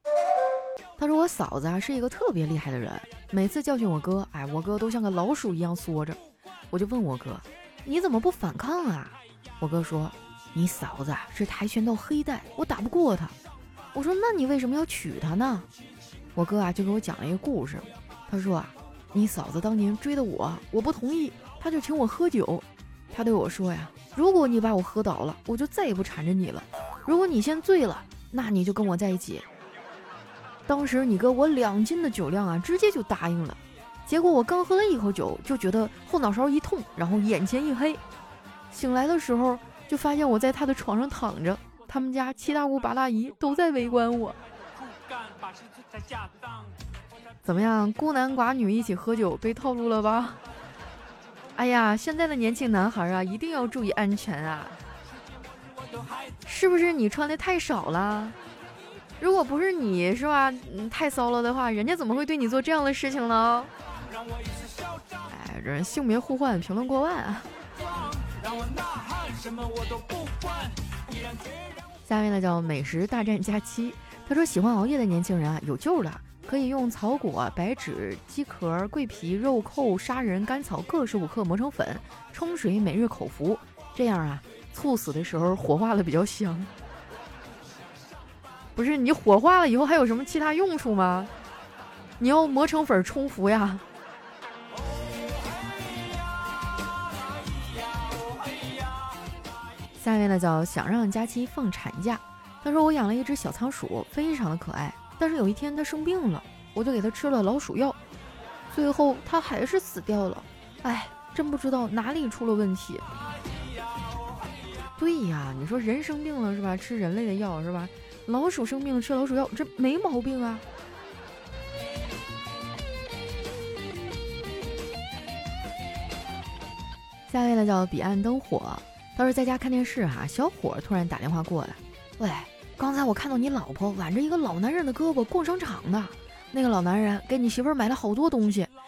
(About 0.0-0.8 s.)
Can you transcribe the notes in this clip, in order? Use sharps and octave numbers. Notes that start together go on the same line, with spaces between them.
D5
F5
F#5
C5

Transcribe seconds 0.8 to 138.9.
他说我嫂子啊是一个特别厉害的人，每次教训我哥，哎，我哥都像个老鼠一样缩着。我就问我哥，你怎么不反抗啊？我哥说，你嫂子是跆拳道黑带，我打不过她。我说，那你为什么要娶她呢？我哥啊就给我讲了一个故事，他说啊，你嫂子当年追的我，我不同意，他就请我喝酒，他对我说呀。如果你把我喝倒了，我就再也不缠着你了。如果你先醉了，那你就跟我在一起。当时你哥我两斤的酒量啊，直接就答应了。结果我刚喝了一口酒，就觉得后脑勺一痛，然后眼前一黑。醒来的时候就发现我在他的床上躺着，他们家七大姑八大姨都在围观我。怎么样，孤男寡女一起喝酒被套路了吧？哎呀，现在的年轻男孩啊，一定要注意安全啊！是不是你穿的太少了？如果不是你是吧，嗯，太骚了的话，人家怎么会对你做这样的事情呢？哎，这性别互换评论过万啊！下面呢叫美食大战假期，他说喜欢熬夜的年轻人啊有救了，可以用草果、白芷、鸡壳、桂皮、肉蔻、砂仁、甘草各十五克磨成粉，冲水每日口服，这样啊，猝死的时候火化了比较香。不是你火化了以后还有什么其他用处吗？你要磨成粉冲服呀。下面呢叫想让佳期放产假。他说我养了一只小仓鼠，非常的可爱。但是有一天它生病了，我就给它吃了老鼠药，最后它还是死掉了。哎，真不知道哪里出了问题。对呀，你说人生病了是吧？吃人类的药是吧？老鼠生病了吃老鼠药，这没毛病啊。下一位呢叫彼岸灯火，他说在家看电视哈，小伙突然打电话过来，喂，刚才我看到你老婆挽着一个老男人的胳膊逛商场呢，那个老男人给你媳妇儿买了好多东西，